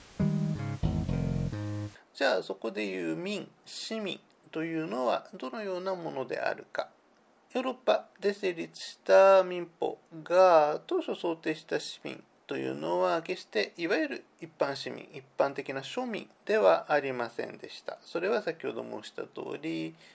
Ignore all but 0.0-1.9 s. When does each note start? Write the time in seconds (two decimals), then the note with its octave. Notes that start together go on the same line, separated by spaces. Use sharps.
0.20 D#3 G3 G#3
0.55 G#2 C#3
0.83 G#1 E2
1.08 F1 D#3
1.52 G#2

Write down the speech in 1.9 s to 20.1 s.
じゃあそこでいう民、市民というのはどのようなものであるか。ヨーロッパで成立した民法が当初想定した市民というのは決していわゆる一般市民、一般的な庶民ではありませんでした。それは先ほど申した通り、